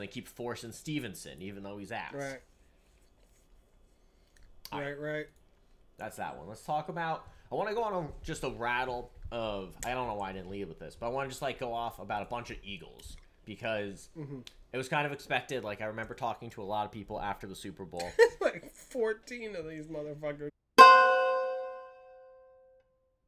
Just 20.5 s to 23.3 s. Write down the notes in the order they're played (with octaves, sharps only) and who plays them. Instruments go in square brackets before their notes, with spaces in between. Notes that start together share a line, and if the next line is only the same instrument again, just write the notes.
[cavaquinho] C5 F#5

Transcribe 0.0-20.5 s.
they keep forcing Stevenson, even though he's ass. Right. All Right, right. That's that one. Let's talk about. I want to go on a, just a rattle of. I don't know why I didn't lead with this, but I want to just like go off about a bunch of Eagles because it was kind of expected. Like I remember talking to a lot of people after the Super Bowl. like 14 of these motherfuckers.